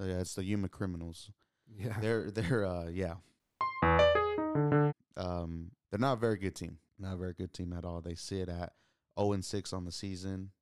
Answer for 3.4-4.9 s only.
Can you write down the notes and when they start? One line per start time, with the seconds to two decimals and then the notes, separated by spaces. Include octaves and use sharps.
3.61 C6
3.82 E2
3.99 D5
4.15 G#4
4.38 D#4
4.55 D3
4.72 D3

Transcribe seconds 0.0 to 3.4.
Uh, it's the Yuma Criminals. yeah They're they're uh, yeah.